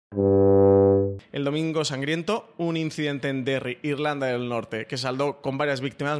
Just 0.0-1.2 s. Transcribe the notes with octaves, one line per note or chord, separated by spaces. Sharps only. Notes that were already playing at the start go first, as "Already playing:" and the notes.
G2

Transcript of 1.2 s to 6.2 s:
El domingo sangriento, un incidente en Derry, Irlanda del Norte, que saldó con varias víctimas